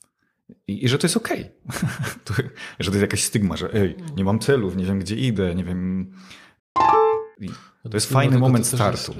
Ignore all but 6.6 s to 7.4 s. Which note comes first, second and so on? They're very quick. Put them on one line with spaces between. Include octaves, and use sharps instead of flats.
C6 A5 G#5 D6 A4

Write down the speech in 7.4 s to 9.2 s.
to jest fajny moment startu.